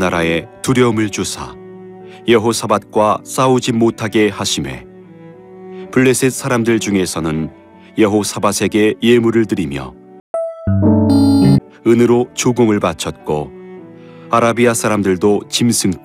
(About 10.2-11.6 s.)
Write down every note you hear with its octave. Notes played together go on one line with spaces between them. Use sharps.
E5
G2
A3 D4 D#4
C#4
C#3 G3